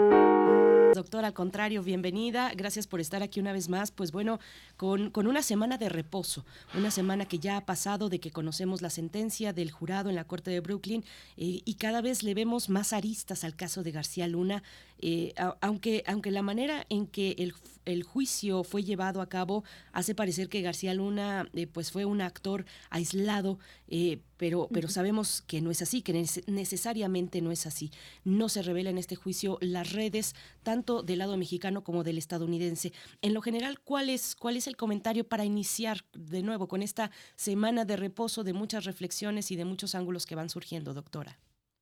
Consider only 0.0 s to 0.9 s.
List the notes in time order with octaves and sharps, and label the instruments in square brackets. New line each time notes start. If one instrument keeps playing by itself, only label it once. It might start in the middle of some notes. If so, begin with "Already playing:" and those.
Already playing: [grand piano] G#3 [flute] G#4
[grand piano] D#4 F#4 A#4
[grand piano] G#3 [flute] A#4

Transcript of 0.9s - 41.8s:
doctora. Al contrario, bienvenida. Gracias por estar aquí una vez más. Pues bueno, con, con, una semana de reposo, una semana que ya ha pasado de que conocemos la sentencia del jurado en la Corte de Brooklyn eh, y cada vez le vemos más aristas al caso de García Luna, eh, a, aunque, aunque la manera en que el, el, juicio fue llevado a cabo hace parecer que García Luna eh, pues fue un actor aislado, pero, pero sabemos que no es así, que necesariamente no es así. No se revela en este juicio las redes, tanto del lado mexicano como del estadounidense. En lo general, ¿cuál es, cuál es el comentario para iniciar de nuevo con esta semana de reposo, de muchas reflexiones y de muchos ángulos que van surgiendo, doctora?